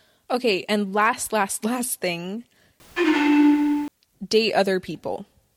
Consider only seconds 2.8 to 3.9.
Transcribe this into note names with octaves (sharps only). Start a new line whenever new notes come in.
F4
D#4
D4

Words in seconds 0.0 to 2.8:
Okay, and last, last, last thing